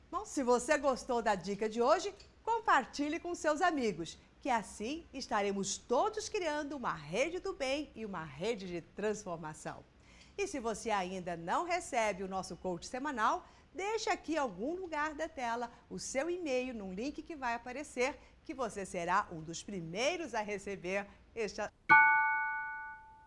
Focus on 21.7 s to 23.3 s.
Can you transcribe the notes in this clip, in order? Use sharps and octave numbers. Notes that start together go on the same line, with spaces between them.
A5 D6 F#6 C#7